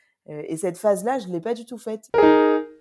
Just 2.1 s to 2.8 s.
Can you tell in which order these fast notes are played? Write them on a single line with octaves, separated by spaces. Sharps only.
A#4 G#4 D#4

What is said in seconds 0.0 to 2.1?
Euh, et cette phase-là, je l'ai pas du tout faite.